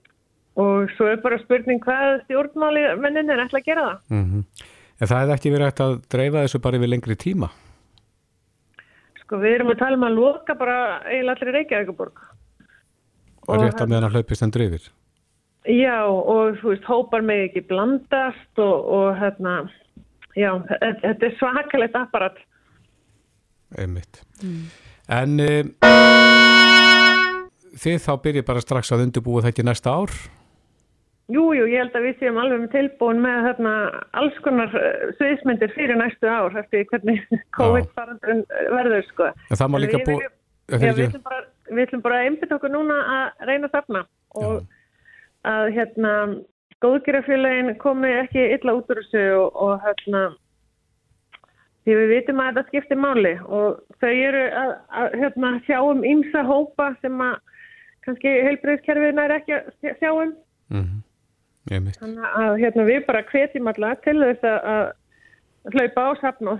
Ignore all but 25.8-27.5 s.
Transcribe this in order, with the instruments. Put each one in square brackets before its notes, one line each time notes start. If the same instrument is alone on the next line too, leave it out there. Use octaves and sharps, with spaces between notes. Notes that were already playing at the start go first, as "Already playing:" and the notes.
[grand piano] A#3 B4 D#5 [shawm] F#4